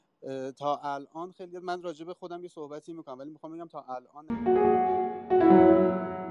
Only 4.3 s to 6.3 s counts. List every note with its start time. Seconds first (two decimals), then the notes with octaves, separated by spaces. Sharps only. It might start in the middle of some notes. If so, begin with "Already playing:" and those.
Already playing: A#3
4.46 F#4
4.55 G#4
4.65 F#4
5.30 F#4
5.40 E4
5.50 F#3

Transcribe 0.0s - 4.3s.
تا الان خیلی من راجع به خودم یه صحبتی می‌کنم ولی می‌خوام بگم تا الان